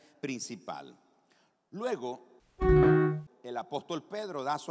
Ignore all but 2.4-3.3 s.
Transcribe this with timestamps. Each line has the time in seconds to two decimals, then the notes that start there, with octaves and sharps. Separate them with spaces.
2.61 E3 F#4
2.69 D#3
2.76 C#3
2.82 D#3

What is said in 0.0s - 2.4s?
principal. Luego,